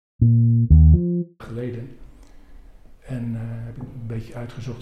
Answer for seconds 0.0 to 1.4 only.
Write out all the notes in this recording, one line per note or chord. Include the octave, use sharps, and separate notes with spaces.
A#2
D#2
F3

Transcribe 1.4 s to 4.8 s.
geleden. En uh, heb ik een beetje uitgezocht